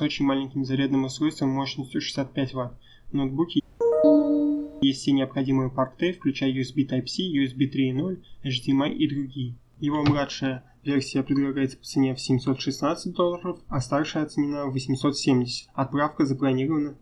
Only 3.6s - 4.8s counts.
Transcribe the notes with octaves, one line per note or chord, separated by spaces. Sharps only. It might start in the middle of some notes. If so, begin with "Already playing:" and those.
A#4
D#5
D4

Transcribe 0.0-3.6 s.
очень маленьким зарядным устройством мощностью 65 Вт. В ноутбуке